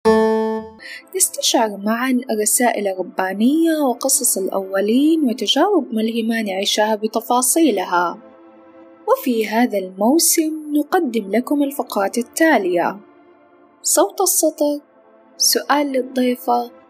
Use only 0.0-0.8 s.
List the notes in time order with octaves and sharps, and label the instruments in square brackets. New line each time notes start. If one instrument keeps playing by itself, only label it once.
[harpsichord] A3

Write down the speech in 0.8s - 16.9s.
نستشعر معا الرسائل الربانية وقصص الأولين وتجارب ملهمة نعيشها بتفاصيلها. وفي هذا الموسم نقدم لكم الفقرات التالية. صوت السطر سؤال للضيفة